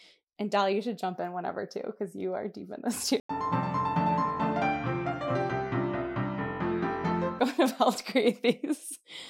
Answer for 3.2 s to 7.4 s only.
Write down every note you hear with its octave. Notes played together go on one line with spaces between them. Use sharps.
F1 A5
C6
F2 C3 G3 C4 A5
A5
F1 C6
A5
F2 D3 A3 A5
A5
F1 C6
F2 D3 A3 A5
F5
D2 G5
C3 F3 C4
D2 F5
D5
C3 F3 C4
G4
C2 G4
C3 G3 D4 F4
C2 F4
C3 G3 D4
F1
F2 F3 A3
F1 G4
F2 F3 A3 A4
C5